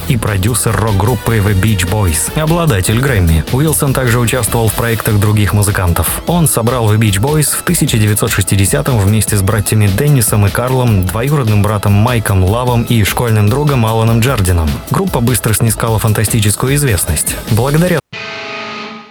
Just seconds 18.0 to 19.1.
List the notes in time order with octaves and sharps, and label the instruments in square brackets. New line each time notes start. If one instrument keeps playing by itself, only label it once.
[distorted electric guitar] A3 G#4